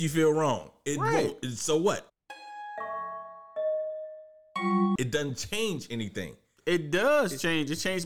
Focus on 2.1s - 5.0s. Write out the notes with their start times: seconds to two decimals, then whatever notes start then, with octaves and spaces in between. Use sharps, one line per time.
2.30 G#5
2.78 E5 C#6
3.56 D#5
4.56 F#3 G3 F4 C#6